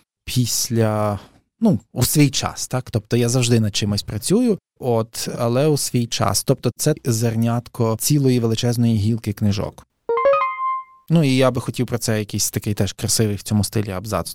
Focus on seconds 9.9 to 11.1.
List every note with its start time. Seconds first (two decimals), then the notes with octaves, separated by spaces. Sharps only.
10.09 A#4
10.17 C6
10.25 C#5
10.33 D#6
10.41 C6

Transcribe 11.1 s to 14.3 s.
Ну і я би хотів про це якийсь такий теж красивий в цьому стилі абзац